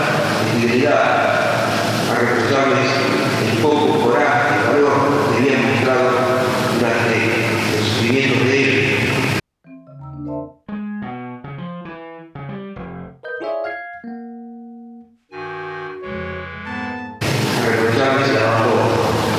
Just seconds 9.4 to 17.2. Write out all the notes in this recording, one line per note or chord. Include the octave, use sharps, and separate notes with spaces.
E3 C4
C#3 D#5
D#2 A#5 E6
A#3 D4
A#4 C5 D5 E5 A5 C6
G#3
B2
C#3
F3
E3
C#3
G3
F1
A#4 B4 D#5 G6
E4 F4 G#4 C#5 D5 E5
F5 F6 G#6 C7
A#3 F#5
G2 D#3 F#4 G#5
F1 C#2 E3 G#3 C#5
G#2 A#3 B3 A5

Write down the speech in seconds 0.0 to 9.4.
de fidelidad, a reprocharles el poco coraje, el valor que habían mostrado durante los sufrimientos de ellos,